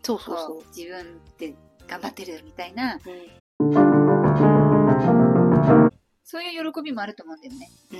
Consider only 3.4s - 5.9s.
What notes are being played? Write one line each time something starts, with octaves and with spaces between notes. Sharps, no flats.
D3
G3 D4 F4
D3
G3 D4 F4
D2
D3 G#3
D2
D3 G#3
C3
F3 A#3
C3
F3 A#3
D2
C3 D#3 A#3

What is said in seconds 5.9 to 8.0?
そういう喜びもあると思うんだよね。うん。